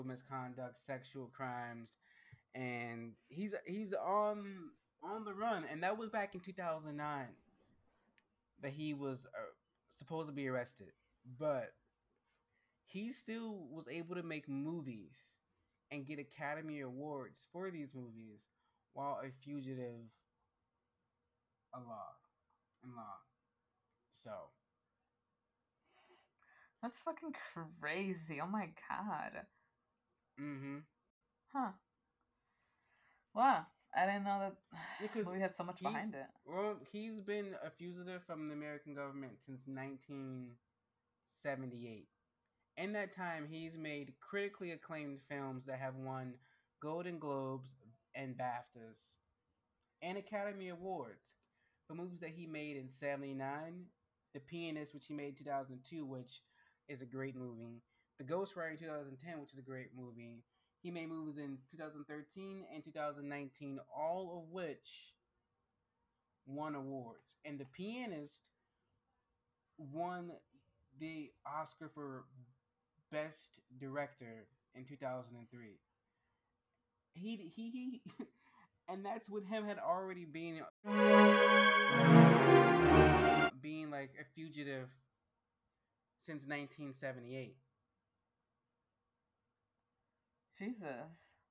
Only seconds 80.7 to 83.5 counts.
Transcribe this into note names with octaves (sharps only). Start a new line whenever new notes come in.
G#3 B4 C#5
C#6 G6 G#6 C#7
C#3 E3 A#3
F4 G4
D#2 D3 D#4 F#4 G5 E7
F5